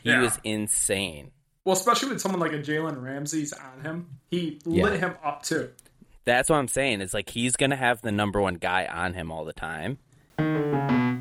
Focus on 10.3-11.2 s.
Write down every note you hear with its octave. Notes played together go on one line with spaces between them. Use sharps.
D#3
D3
C#3
B2